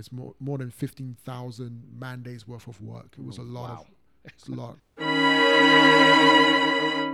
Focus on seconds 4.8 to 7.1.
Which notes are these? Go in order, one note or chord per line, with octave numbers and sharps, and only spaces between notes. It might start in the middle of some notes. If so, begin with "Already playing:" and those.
D#3 C#4 B5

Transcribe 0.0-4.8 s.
It's more more than fifteen thousand man days worth of work. It was a lot Wow. of. It's a lot.